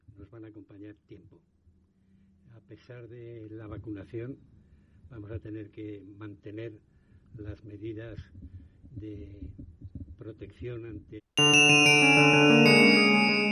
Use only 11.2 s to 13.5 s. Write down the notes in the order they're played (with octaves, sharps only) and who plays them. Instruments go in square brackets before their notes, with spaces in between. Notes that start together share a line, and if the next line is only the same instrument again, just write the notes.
[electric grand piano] D3 [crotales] F7
[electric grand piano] D3 [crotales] E7
[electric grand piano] D3 [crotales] D#7
[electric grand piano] D3 [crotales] D7
[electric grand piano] C#4
D3
D3
A#3
[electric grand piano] G#3 [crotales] C#7
[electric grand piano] C#4
G#4
G#3
G#3